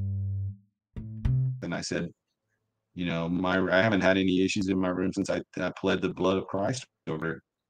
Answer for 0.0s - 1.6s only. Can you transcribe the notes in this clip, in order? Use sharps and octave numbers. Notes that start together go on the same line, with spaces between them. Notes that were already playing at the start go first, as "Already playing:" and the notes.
Already playing: G2
A2
C3